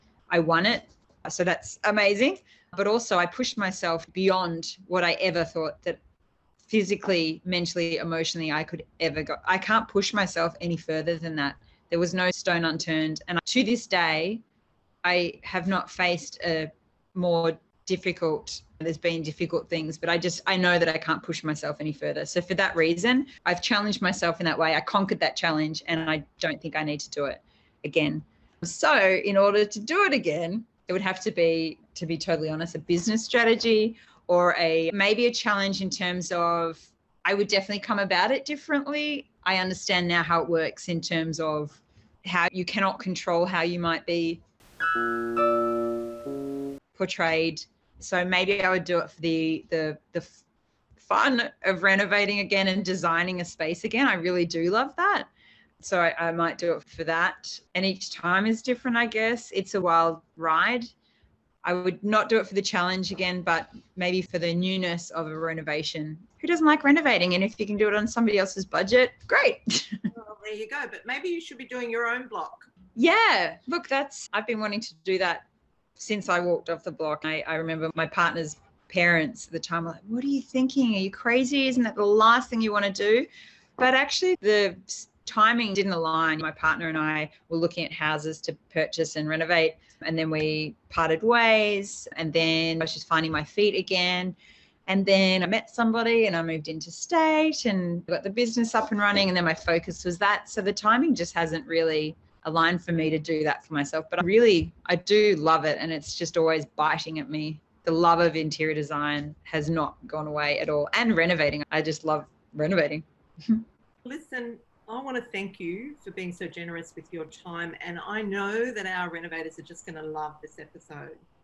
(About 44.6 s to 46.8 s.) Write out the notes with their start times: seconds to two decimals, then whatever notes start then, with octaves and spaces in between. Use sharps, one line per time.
44.80 E6 F#6 G#6
44.95 A#2
45.36 D5 E6
46.26 C#3